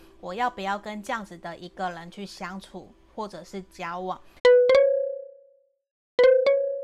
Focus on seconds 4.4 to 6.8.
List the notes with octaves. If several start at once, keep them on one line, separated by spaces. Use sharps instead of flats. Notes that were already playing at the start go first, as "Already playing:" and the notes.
B4
C5
C#5
B4
C5
C#5